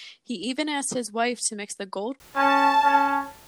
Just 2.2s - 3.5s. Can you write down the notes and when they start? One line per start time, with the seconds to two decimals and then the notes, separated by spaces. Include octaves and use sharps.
2.36 C#4 A5
2.83 C#4